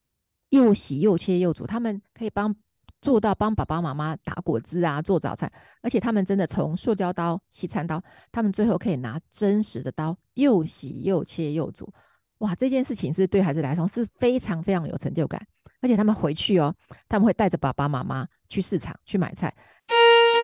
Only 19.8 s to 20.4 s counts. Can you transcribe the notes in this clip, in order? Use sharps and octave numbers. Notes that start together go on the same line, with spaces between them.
A#4